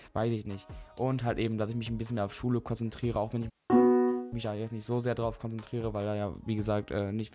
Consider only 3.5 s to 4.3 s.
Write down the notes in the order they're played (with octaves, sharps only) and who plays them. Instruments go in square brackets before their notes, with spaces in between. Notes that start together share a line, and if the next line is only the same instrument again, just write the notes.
[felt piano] B3 F#4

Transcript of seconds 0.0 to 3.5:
Weiß ich nicht. Und halt eben, dass ich mich ein bisschen mehr auf Schule konzentriere, auch wenn ich